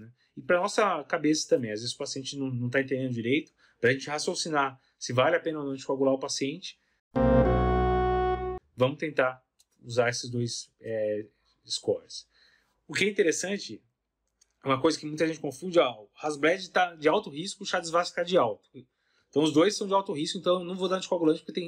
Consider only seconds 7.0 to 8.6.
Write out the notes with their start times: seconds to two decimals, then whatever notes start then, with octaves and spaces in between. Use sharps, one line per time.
7.16 B1 C3 A#3 C4
7.45 F#4